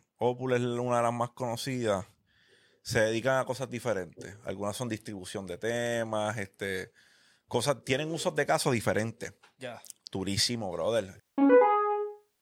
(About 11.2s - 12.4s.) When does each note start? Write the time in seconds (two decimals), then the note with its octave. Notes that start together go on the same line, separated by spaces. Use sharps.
11.38 C#4
11.49 B4
11.61 G#4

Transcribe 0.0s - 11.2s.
Opul es una de las más conocidas. Se dedican a cosas diferentes. Algunas son distribución de temas, este, cosas, tienen usos de caso diferentes. Ya. Durísimo, brother.